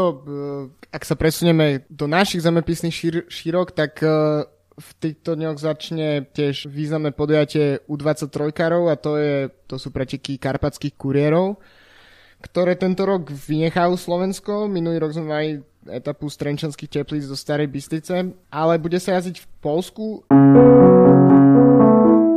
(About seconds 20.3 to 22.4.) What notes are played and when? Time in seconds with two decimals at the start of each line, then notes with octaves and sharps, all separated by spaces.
20.31 C#3
20.55 B3
20.80 F#3
21.05 C#3
21.30 C#3
21.55 B3
21.80 A3
22.05 E4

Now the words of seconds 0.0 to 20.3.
e, ak sa presunieme do našich zemepisných šír- šírok, tak e, v týchto dňoch začne tiež významné podujatie U23 a to, je, to sú preteky karpatských kuriérov, ktoré tento rok vynechajú Slovensko. Minulý rok sme mali etapu z Trenčanských teplíc do Starej Bystrice, ale bude sa jazdiť v Polsku